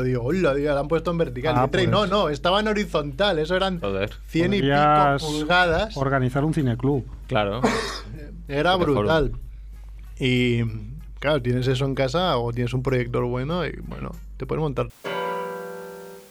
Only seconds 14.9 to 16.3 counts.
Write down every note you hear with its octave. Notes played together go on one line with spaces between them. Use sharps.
F3 G3 A#3 B4 C#5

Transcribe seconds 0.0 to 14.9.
Digo, hola, digo, la han puesto en vertical. Ah, y entré y pues. no, no, estaba en horizontal, eso eran Joder. 100 y pico pulgadas. Organizar un cineclub. Claro. Era Mejor. Y claro, tienes eso en casa o tienes un proyector bueno y bueno, te puedes montar